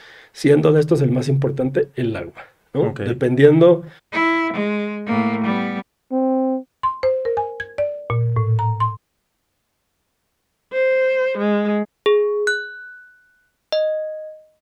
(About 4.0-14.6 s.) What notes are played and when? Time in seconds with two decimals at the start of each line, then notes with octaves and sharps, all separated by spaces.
4.12 E4
4.53 G#3
5.06 A2 A#3
5.44 G3 B3
6.12 C4
6.83 C6
7.03 C5
7.25 A#4
7.37 G#5
7.60 G#6
7.78 D5
8.10 A#2
8.36 A2
8.59 A#5
8.80 C6
10.72 C5
11.38 G#3
12.06 G#4
12.47 F#6
13.72 D#5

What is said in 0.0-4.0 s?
Siendo de estos el más importante el agua. Dependiendo